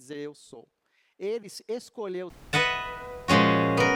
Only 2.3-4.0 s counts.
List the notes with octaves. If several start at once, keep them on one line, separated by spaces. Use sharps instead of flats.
B4 D#5 E5 F#5 A5
A#2 F3 G#3 C#4 F#4
B3 A#4